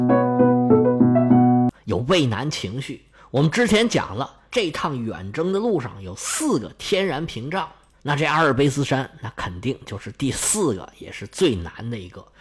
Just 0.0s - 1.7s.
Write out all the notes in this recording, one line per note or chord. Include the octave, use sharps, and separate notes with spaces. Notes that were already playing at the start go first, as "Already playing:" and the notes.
Already playing: B2
B3 C#5
B2 B4
B2 A4
B4
B2
E5
B2 F#5